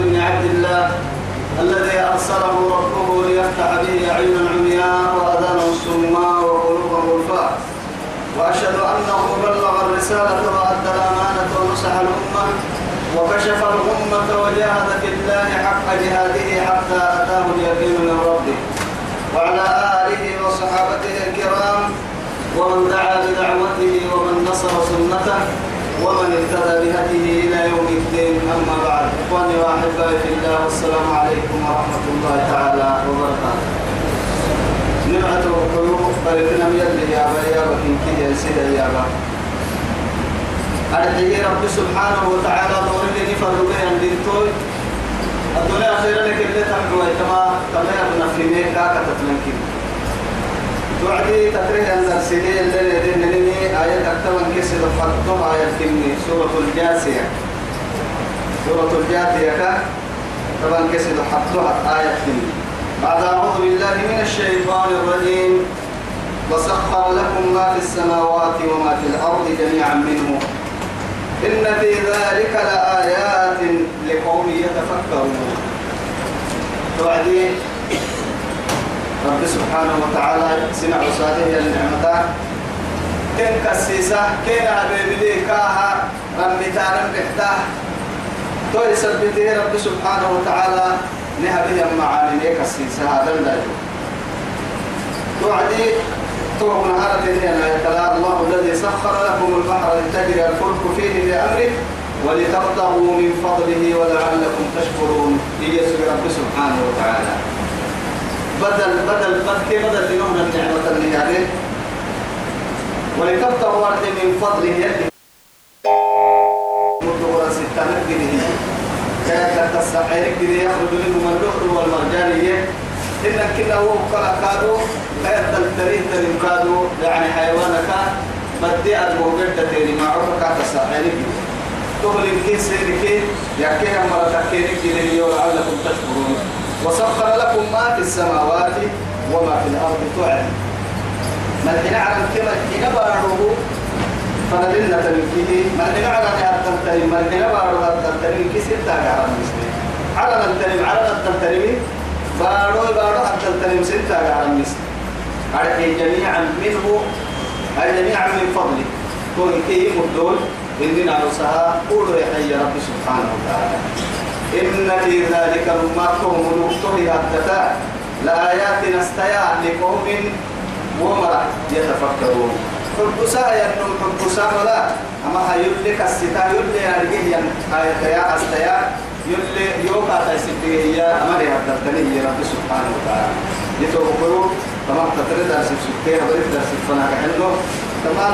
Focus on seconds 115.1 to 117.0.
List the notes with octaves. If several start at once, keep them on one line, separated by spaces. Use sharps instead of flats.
G#4 C5 D#5 E5 G5 A5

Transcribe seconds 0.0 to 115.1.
بن عبد الله الذي أرسله ربه ليفتح به عيونا عمياء وأذانا صماء وقلوبا غلفاء وأشهد أنه بلغ الرسالة وأدى الأمانة ونصح الأمة وكشف الأمة وجاهد في الله حق جهاده حتى أتاه اليقين من ربه. وعلى آله وصحابته الكرام ومن دعا بدعوته ومن نصر سنته ومن اهتدى بهديه إلى يوم الدين أما بعد. إخواني وأحبائي في الله والسلام عليكم ورحمة الله تعالى وبركاته. نبعة القلوب بلدنا يلي يا يا با كنكي يا سيدة يا با. أرحيه رب سبحانه وتعالى دور لي نفرد بين دينتوي الدنيا خير لك اللي تحكوا كما كما يبنى في ميكا كتتلنكين توعدي تكره أن اللي يدين لني آية أكثر من كسر فتوها آية كني سورة الجاسية. سورة الجاثية طبعا كسر حطوها آية كني بعد أعوذ بالله من الشيطان الرجيم. وسخر لكم ما في السماوات وما في الأرض جميعا منه. إن في ذلك لآيات لقوم يتفكرون. توعدي رب سبحانه وتعالى سمع صالح النعمة. كن كسيسة كن عبيبلي كاها رمتان بحتاه توي سبته رب سبحانه وتعالى نهبه معاني كسيسة هذا الدجو توعدي طرق نهارة هنا الله الذي سخر لكم البحر لتجري الفلك فيه بأمره ولتبتغوا من فضله ولعلكم تشكرون يسوع رب سبحانه وتعالى. بدل بدل بدل بدل لنهنا النعمة اللي يعني. ولتبتغوا ورد من فضله يدي